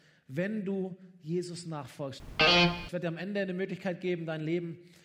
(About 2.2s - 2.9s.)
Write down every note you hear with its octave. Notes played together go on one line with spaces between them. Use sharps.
D#3
F3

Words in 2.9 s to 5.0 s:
Ich werde dir am Ende eine Möglichkeit geben, dein Leben